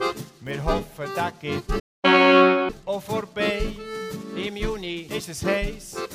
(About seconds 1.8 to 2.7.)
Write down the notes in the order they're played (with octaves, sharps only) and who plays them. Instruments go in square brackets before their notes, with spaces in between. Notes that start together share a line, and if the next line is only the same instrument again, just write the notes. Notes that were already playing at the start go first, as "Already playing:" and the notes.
[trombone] F#3 [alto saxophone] C#4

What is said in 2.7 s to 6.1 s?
auch vorbei. Im Juni ist es heiß